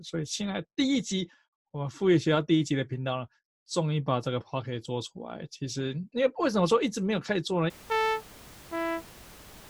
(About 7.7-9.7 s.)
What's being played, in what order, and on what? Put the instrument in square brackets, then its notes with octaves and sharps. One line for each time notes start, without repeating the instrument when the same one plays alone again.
[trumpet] A4
E4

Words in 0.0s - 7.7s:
所以现在第一集我们副业学校第一集的频道呢，终于把这个 Podcast 做出来。其实因为为什么说一直没有开始做呢？